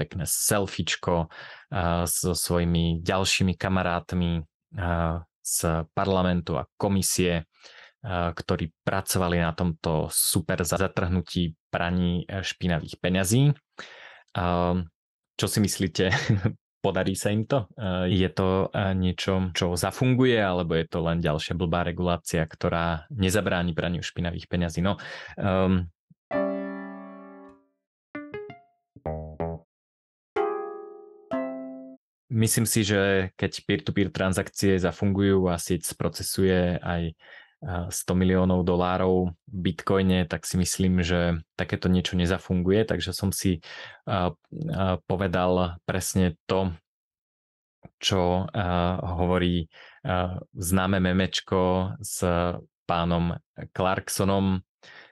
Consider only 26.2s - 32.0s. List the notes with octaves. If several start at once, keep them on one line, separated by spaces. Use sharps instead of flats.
G3 C#4 D5 E5
D4
G#4
F5
D#2
E2
F4 G4 G#4
C4 E5